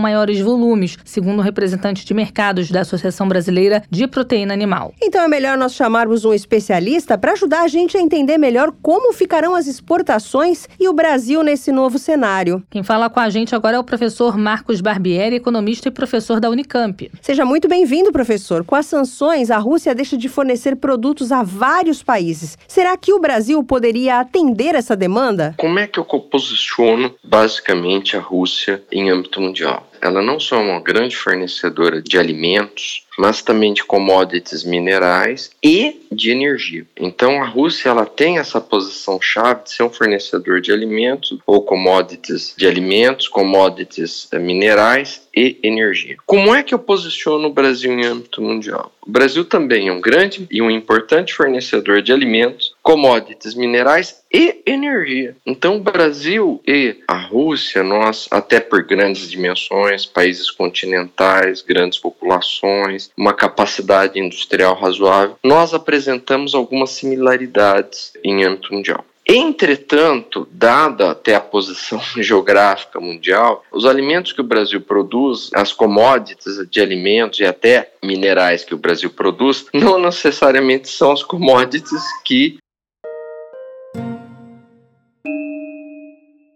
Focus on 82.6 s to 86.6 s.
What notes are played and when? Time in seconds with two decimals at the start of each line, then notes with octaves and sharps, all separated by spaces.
83.04 A#4 D#5
83.53 C5
83.94 C3 A#3
85.25 D4 D#4 D#5 D#7 E7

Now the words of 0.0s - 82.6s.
maiores volumes, segundo o representante de mercados da Associação Brasileira de Proteína Animal. Então é melhor nós chamarmos um especialista para ajudar a gente a entender melhor como ficarão as exportações e o Brasil nesse novo cenário. Quem fala com a gente agora é o professor Marcos Barbieri, economista e professor da Unicamp. Seja muito bem-vindo, professor. Com as sanções, a Rússia deixa de fornecer produtos a vários países. Será que o Brasil poderia atender essa demanda? Como é que eu posiciono basicamente a Rússia em âmbito mundial? Ela não só é uma grande fornecedora de alimentos, mas também de commodities minerais e de energia. Então a Rússia ela tem essa posição chave de ser um fornecedor de alimentos ou commodities de alimentos, commodities eh, minerais e energia. Como é que eu posiciono o Brasil em âmbito mundial? O Brasil também é um grande e um importante fornecedor de alimentos, commodities minerais e energia. Então, o Brasil e a Rússia, nós, até por grandes dimensões, países continentais, grandes populações, uma capacidade industrial razoável, nós apresentamos algumas similaridades em âmbito mundial. Entretanto, dada até a posição geográfica mundial, os alimentos que o Brasil produz, as commodities de alimentos e até minerais que o Brasil produz, não necessariamente são as commodities que